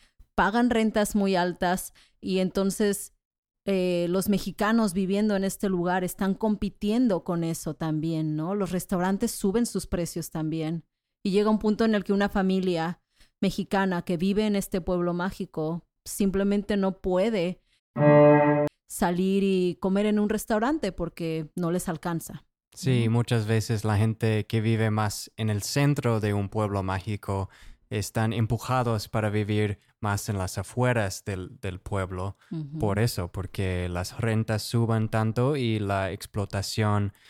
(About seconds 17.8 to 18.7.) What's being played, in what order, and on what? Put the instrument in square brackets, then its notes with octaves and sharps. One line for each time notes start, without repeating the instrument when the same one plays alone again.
[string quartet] D3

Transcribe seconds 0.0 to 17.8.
pagan rentas muy altas y entonces eh, los mexicanos viviendo en este lugar están compitiendo con eso también, ¿no? Los restaurantes suben sus precios también. Y llega un punto en el que una familia mexicana que vive en este pueblo mágico simplemente no puede